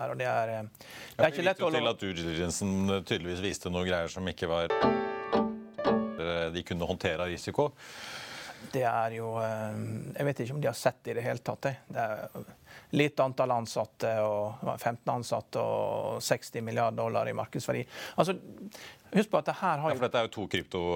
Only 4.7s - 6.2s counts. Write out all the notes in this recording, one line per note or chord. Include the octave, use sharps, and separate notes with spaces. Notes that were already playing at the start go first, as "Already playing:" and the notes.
Already playing: G4 A4 C#5 D5
B2 A3 D4 G4
A2 G3 D4
D5
A2 G3 D4 C#5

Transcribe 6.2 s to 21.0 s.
eh, de kunne håndtere av risiko. Det er jo eh, Jeg vet ikke om de har sett det i det hele tatt. det. Det er lite antall ansatte, og 15 ansatte og 60 milliarder dollar i markedsverdi. Altså, Husk på at her har jo, ja, for dette er jo to krypto...